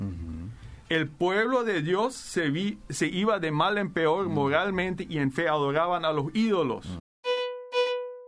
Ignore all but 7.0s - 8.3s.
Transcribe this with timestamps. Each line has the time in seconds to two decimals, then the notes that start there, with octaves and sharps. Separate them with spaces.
7.25 B4
7.73 B4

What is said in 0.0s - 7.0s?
El pueblo de Dios se, vi, se iba de mal en peor moralmente y en fe adoraban a los ídolos.